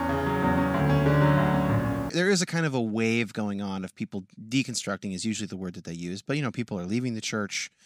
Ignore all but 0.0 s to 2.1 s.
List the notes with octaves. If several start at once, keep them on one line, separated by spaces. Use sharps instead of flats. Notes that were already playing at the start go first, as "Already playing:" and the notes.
Already playing: E2 C#4
C#3
F#3
E2
C#4
D2
C#4
D3
F#3
D2
C#4
A#1
C#4